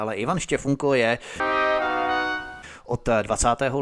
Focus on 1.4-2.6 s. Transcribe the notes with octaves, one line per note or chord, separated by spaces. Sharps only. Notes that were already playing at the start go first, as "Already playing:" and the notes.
Already playing: C4 D#4 G4
D#5
B3 D#4 F#4 F5
F#5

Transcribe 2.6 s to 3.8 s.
od 20.